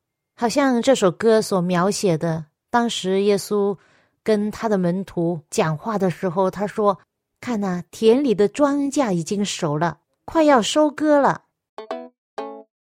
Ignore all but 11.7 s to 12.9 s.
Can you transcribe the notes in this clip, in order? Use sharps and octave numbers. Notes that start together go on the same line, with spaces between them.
A3
B3 E4
A3 C#4